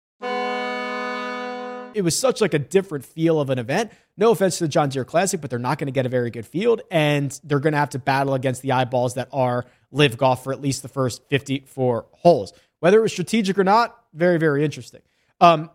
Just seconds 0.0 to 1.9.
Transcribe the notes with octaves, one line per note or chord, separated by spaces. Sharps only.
G#3 B3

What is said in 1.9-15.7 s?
it was such like a different feel of an event. No offense to the John Deere Classic, but they're not going to get a very good field and they're going to have to battle against the eyeballs that are LIV golf for at least the first 54 holes. Whether it was strategic or not, very very interesting. Um,